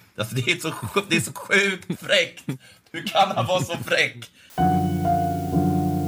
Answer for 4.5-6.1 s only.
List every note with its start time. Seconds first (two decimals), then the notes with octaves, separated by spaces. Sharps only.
4.58 F#2 D3 F3 F#5
5.05 F5
5.52 F#2 D3 F3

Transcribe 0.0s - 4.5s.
Alltså det, är så, det är så sjukt fräckt. Hur kan han vara så fräck?